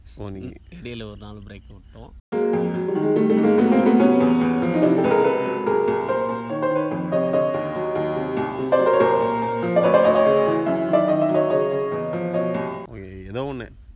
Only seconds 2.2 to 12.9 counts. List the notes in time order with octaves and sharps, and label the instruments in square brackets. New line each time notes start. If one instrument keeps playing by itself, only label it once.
[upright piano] F#3 G#3 A#3
F2
F#3
G3
D#3
G#3
D#3 G3 A3
G3 A3
G#2
G#3 A#3
F#3 A3 B3
A#3 C4
F#3
A3 B3
C3 B3 C#4
E2
E2
F3
D#4
C3 D4 E4
G4 A4
C#2 B4
G#4 A#4
C3 A4 B4
F#3
C2 G#4 A#4
C2
A#2 A#4 C5
A#2
D#3 C#5
C5
D#3
B4 C#5
F2
C3 C#5 D#5
D3 C#5 D#5
D#2
F#3
D#2
C3
C2
C3
C5 D5
F#3
A#4 C5
C#5
C2 A#4 C5
A#2
A#2
F3
D5
D2 B4 C#5
C5 D5
D2 C#5 D#5
C#5 D#5
C#3
E3
F#2 E5
D#3
D5 E5
D#3 D#5
E5
F#3
C#5 D#5
C#3 C#5 D#5
C#3
E2
F3
B2 C#5 D#5
C2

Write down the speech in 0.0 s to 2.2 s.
ஓ நீ இடையில ஒரு நாள் பிரேக் விட்டோம்.